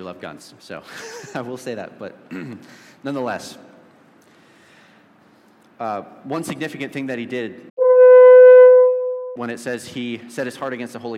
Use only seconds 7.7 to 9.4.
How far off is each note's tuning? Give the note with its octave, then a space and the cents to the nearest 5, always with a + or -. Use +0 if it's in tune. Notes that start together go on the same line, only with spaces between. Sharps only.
B4 +35